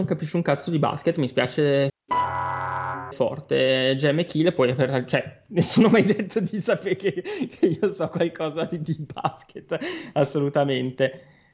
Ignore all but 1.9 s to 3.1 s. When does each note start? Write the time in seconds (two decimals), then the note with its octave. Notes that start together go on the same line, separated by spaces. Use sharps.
2.11 F#2 C3 B5